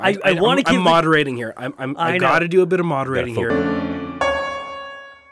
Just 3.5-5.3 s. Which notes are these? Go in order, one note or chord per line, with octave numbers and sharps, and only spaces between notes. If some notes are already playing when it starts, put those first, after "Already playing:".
Already playing: F2 D3 A3 C#4 D5
C#5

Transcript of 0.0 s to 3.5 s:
I- I wanna I'm, I'm give the- moderating here. I'm. I'm I I, got to do a bit of Gotta moderating here.